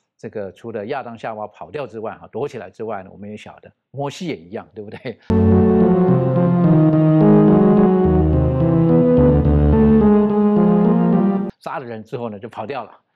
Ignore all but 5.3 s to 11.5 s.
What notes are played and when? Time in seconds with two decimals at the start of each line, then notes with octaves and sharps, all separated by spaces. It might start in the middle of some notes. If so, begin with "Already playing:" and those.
Already playing: F#2 A3
5.52 F#3
5.80 F3
6.08 C3
6.36 F3
6.64 D#3
6.93 D#3
7.21 G#3
7.48 F#3
7.77 F#3
8.04 D#2
8.33 C3
8.60 E3
8.89 B3
9.17 D2
9.45 D2
9.73 A3
10.01 G#3
10.30 G#3
10.56 F3
10.85 A#3
11.13 G3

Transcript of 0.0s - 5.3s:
这个除了亚当夏娃跑掉之外，哈，躲起来之外呢，我们也晓得，摩西也一样，对不对？